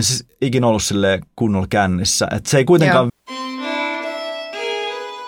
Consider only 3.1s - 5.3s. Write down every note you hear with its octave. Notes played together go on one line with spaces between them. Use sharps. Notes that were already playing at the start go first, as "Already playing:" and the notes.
C4 C6
D4 E4
E5
G#4 A#4
B4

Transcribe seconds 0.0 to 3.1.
en siis ikinä ollut silleen kunnolla kännissä. Että se ei kuitenkaan